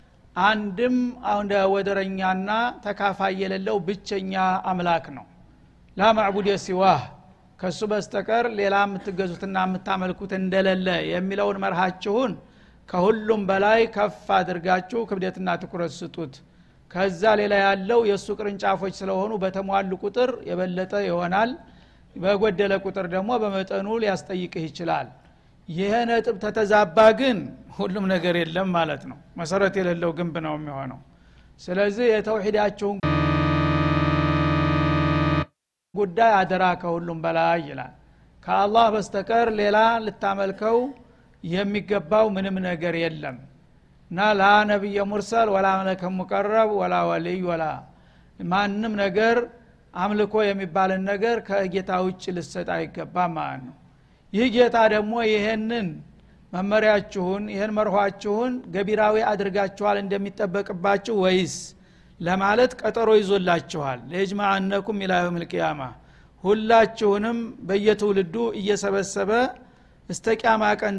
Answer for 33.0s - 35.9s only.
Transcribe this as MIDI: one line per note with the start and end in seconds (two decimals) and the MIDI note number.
33.03 35.42 40
33.03 35.42 50
33.03 35.42 63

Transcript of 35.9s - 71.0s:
ጉዳይ አደራ ከሁሉም በላይ ይላል። ከአላህ በስተቀር ሌላ ልታመልከው የሚገባው ምንም ነገር የለም እና ላ ነቢየ ሙርሰል ወላ መለከ ሙቀረብ ወላ ወልይ ወላ። ማንም ነገር አምልኮ የሚባልን ነገር ከጌታ ውጭ ልሰጥ አይገባም ማለት ነው። ይህ ጌታ ደግሞ ይሄንን መመሪያችሁን ይህን መርኋችሁን ገቢራዊ አድርጋችኋል እንደሚጠበቅባችሁ ወይስ ለማለት ቀጠሮ ይዞላችኋል። ለየጅማአነኩም ኢላ የውም ልቅያማ። ሁላችሁንም በየትውልዱ እየሰበሰበ እስተ ቅያማ ቀን